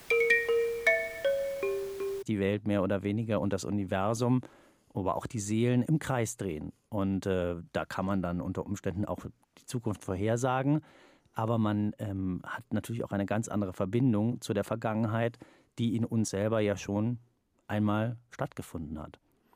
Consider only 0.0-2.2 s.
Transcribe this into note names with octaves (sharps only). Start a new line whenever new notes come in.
A#4 D7
C#7
A#6 D7
A#4
E5 A6 C#7
C#5
G4
G4